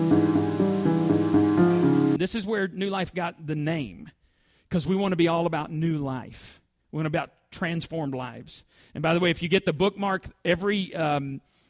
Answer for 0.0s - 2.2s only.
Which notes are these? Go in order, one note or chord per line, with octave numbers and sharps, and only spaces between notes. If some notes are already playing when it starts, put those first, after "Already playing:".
Already playing: E3 G3
G#2
G#2
G3
E3
G#2
G#2
F3
C#3